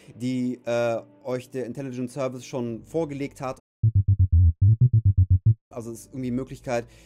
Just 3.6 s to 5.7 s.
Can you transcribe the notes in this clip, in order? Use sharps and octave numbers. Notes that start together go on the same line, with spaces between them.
A2
G2
G2
F#2
E2
F#2
E2
G2
A2
B2
A2
G2
F#2
F#2
A2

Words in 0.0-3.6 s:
die äh, euch der Intelligence Service schon vorgelegt hat.